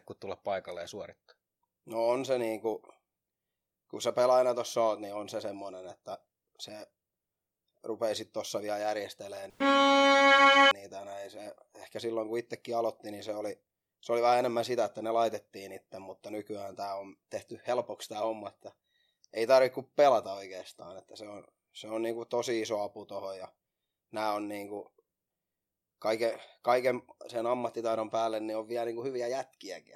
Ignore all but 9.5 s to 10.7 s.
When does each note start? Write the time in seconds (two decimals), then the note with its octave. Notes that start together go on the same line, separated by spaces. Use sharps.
9.62 C#4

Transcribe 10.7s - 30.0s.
niitä. Näin. Se, ehkä silloin kun itsekin aloitti, niin se oli, se oli vähän enemmän sitä, että ne laitettiin itse, mutta nykyään tämä on tehty helpoksi tämä homma, että ei tarvitse kuin pelata oikeastaan, että se on, se on niin kuin tosi iso apu tuohon ja nämä on niin kuin kaiken, kaiken sen ammattitaidon päälle niin on vielä niin kuin hyviä jätkiäkin,